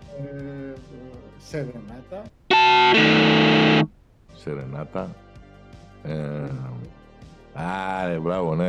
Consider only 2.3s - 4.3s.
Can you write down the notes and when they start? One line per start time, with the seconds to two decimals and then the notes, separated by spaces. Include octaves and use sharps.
2.51 F#4 A5
2.94 D#3 A3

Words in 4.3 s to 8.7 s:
Σερενάτα. Ε, άρε, μπράβο, ναι.